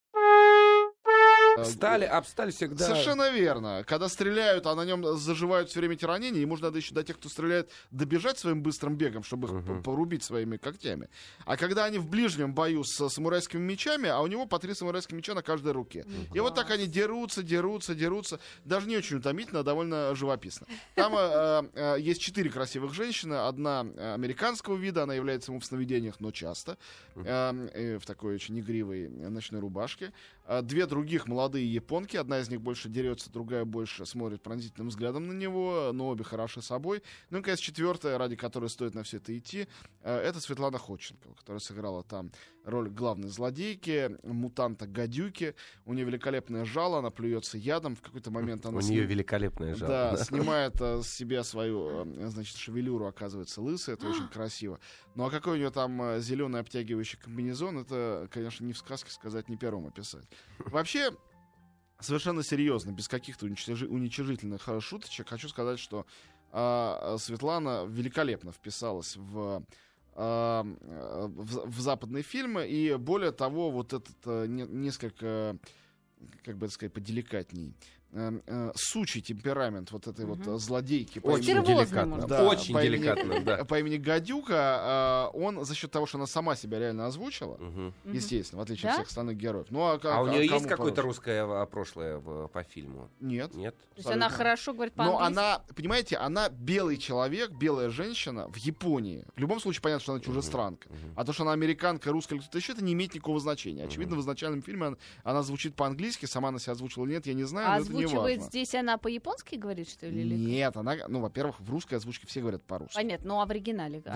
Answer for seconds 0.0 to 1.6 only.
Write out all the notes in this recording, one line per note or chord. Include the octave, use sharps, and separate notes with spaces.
G#4
A4